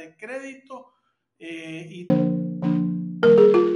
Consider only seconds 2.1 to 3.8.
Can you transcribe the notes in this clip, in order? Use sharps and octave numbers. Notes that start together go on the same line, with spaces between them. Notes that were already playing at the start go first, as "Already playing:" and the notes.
Already playing: D3 F3 A#3 D4 C5
D3 F3 A#3 D4
D#3 G3 A#3 A#4
G#4
F4